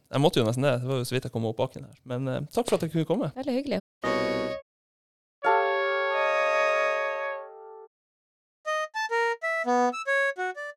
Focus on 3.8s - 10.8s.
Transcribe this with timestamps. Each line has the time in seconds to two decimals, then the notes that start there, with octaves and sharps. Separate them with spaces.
4.04 C2 B2 C#5 D#5
5.44 G4 A4 C#5 F5
6.15 D#5
8.66 D#5
8.95 A5
9.11 A#4
9.43 E5
9.66 B3
9.93 E6
10.07 C#5
10.38 F#4
10.56 D5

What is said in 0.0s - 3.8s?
jeg måtte jo nesten det. Det var jo så vidt jeg kom opp bakken her. Men uh, takk for at jeg kunne komme. Veldig hyggelig.